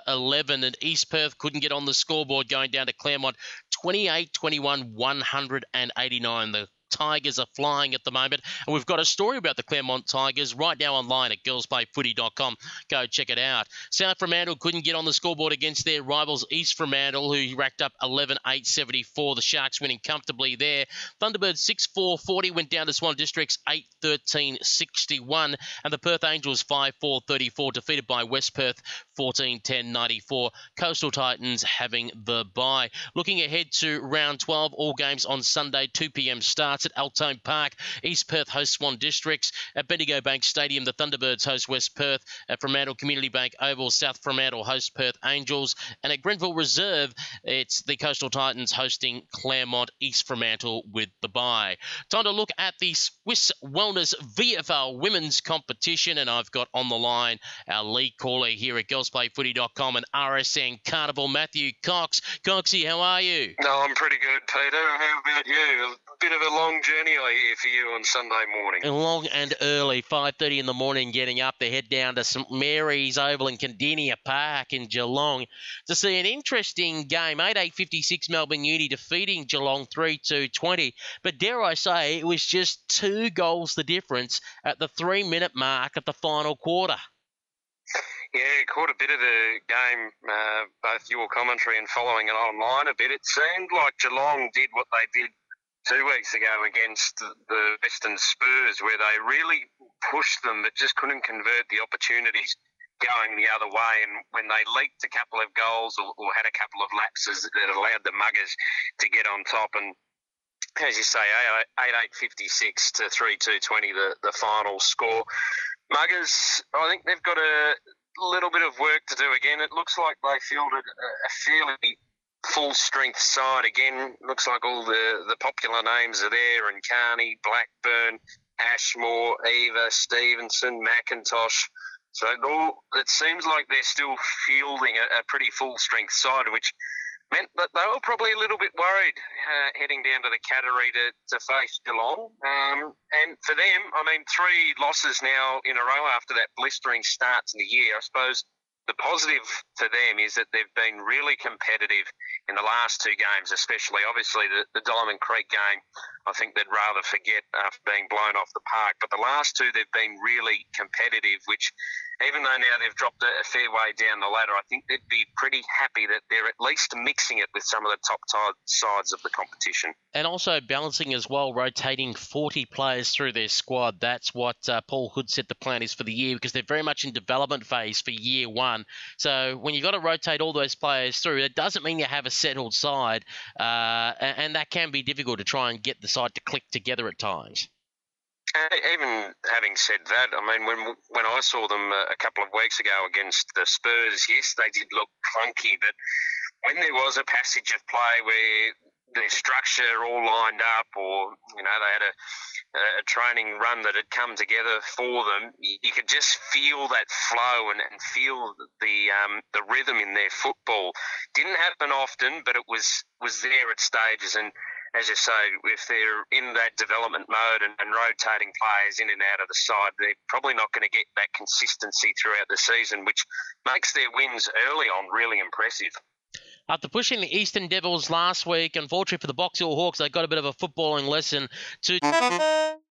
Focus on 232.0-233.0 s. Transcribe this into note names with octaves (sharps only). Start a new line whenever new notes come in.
D3
E4
B3
F3
D#4